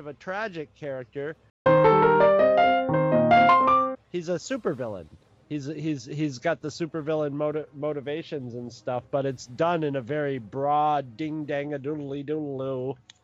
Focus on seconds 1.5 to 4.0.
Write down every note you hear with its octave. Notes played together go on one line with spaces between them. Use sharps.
D#3 C5
A4
G3
A#4
G3
D5
C4 D#5
F5
C4
D#3
C5
A#2 D#5
F5
C4
C6
C4
D6